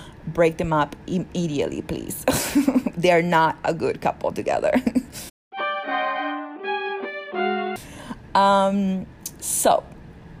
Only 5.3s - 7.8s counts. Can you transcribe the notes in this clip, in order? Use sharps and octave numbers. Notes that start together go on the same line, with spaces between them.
D5 G5
C#4 D#5 F#5 G5 C6
D4
G4 G#5
D5
G#3 F#4 F5